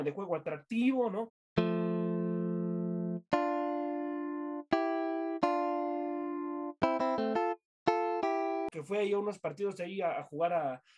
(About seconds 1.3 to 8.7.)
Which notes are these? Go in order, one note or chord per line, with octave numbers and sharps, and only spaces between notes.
F3 A3
D4 F4
E4 G4
D4 F4
C4 E4
C4 E4
A3 C4
F4 A4
F4 A4
E4 G4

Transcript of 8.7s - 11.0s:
Que fue ahí a unos partidos ahí a, jugar a,